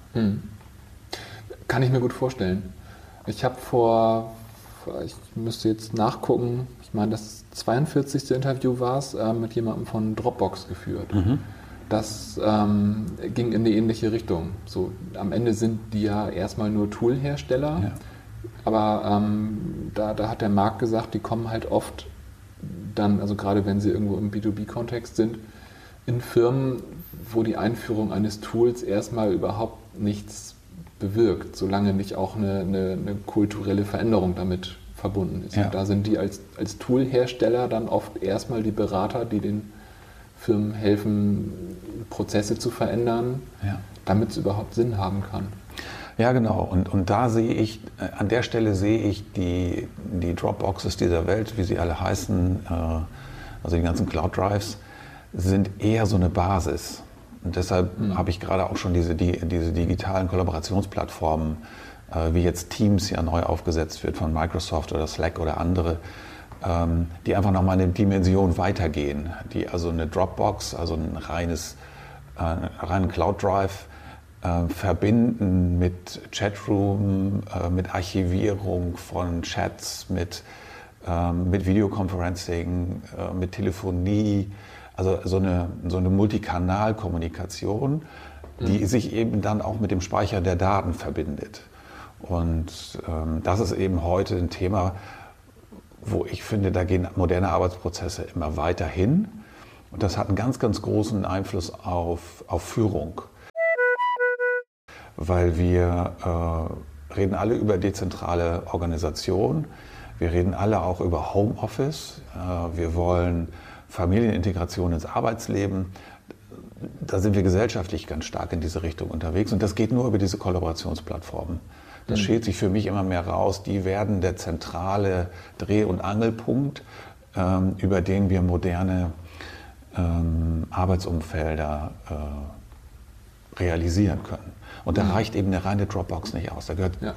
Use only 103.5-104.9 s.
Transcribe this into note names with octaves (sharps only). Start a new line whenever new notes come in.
E5
B4
B5
B4
B4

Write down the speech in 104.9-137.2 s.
weil wir äh, reden alle über dezentrale Organisation, wir reden alle auch über Homeoffice, äh, wir wollen Familienintegration ins Arbeitsleben. Da sind wir gesellschaftlich ganz stark in diese Richtung unterwegs und das geht nur über diese Kollaborationsplattformen. Das mhm. schält sich für mich immer mehr raus. Die werden der zentrale Dreh- und Angelpunkt ähm, über den wir moderne ähm, Arbeitsumfelder äh, realisieren können. Und da mhm. reicht eben eine reine Dropbox nicht aus. Da gehört ja.